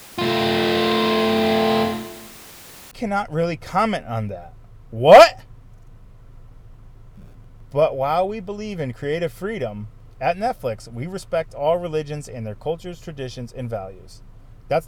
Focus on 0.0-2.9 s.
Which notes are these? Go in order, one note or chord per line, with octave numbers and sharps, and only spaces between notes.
A3 F4